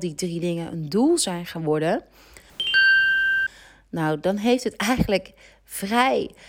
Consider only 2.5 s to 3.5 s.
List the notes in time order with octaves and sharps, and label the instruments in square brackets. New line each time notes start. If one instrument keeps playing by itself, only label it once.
[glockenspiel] G7
F7
G6